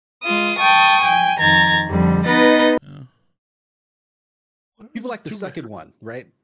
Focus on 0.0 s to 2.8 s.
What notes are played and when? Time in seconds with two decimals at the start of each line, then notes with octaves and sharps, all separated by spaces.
0.23 G#3 F4 D#6
0.57 G5 A5 C#6 D#6
1.01 G5 G#5
1.39 F2 D#3 A#5 G#6 A6
1.87 F2 D3 G3
2.25 B3 D#4 B4 D#5 A6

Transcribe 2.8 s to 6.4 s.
Yeah. People like the Tomb second Raider? one, right?